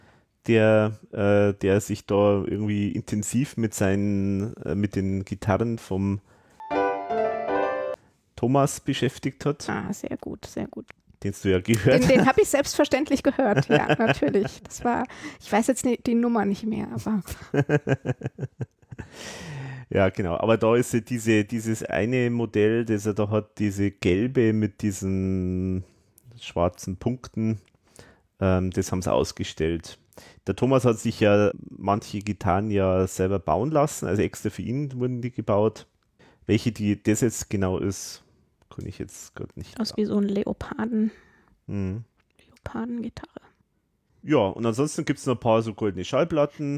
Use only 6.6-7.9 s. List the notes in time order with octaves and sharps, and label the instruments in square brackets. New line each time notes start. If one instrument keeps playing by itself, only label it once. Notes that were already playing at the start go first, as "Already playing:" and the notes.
Already playing: [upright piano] A5
[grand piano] D4 G4 B4 [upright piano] F5
[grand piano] A3 [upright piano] F5
[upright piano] E5
D5
E5
[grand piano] D4 G4 B4 [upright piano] D5
[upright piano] C5
D5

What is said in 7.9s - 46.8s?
Thomas beschäftigt hat. Ah, sehr gut, sehr gut den du ja gehört Den, den habe ich selbstverständlich gehört, ja, natürlich. Das war, ich weiß jetzt die, die Nummer nicht mehr, aber. ja, genau. Aber da ist ja diese, dieses eine Modell, das er da hat, diese gelbe mit diesen schwarzen Punkten, ähm, das haben sie ausgestellt. Der Thomas hat sich ja manche Gitarren ja selber bauen lassen, also extra für ihn wurden die gebaut. Welche die das jetzt genau ist, kann ich jetzt gerade nicht. Aus wie so ein Leoparden. Mhm. Leopardengitarre. Ja, und ansonsten gibt es noch ein paar so goldene Schallplatten.